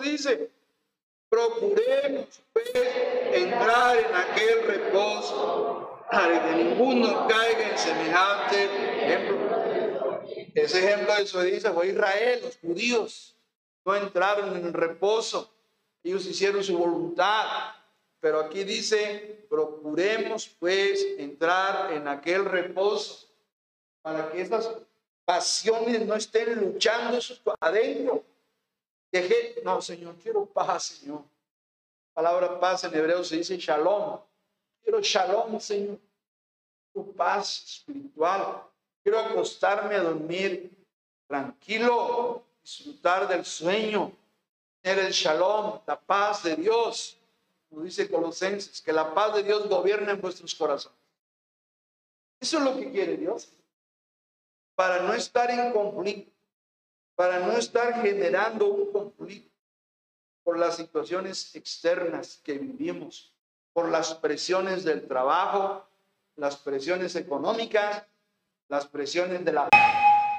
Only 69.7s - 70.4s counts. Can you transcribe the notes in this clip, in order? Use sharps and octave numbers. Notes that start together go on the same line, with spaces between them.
G#5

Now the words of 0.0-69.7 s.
dice, procuremos pues, entrar en aquel reposo para que ninguno caiga en semejante ejemplo. Ese ejemplo de desobediencia fue Israel, los judíos no entraron en reposo, ellos hicieron su voluntad, pero aquí dice, procuremos pues entrar en aquel reposo para que estas pasiones no estén luchando adentro. Deje, no, Señor, quiero paz, Señor. palabra paz en hebreo se dice shalom. Quiero shalom, Señor. Quiero paz espiritual. Quiero acostarme a dormir tranquilo, disfrutar del sueño, tener el shalom, la paz de Dios como dice Colosenses, que la paz de Dios gobierne en vuestros corazones. Eso es lo que quiere Dios. Para no estar en conflicto, para no estar generando un por las situaciones externas que vivimos, por las presiones del trabajo, las presiones económicas, las presiones de la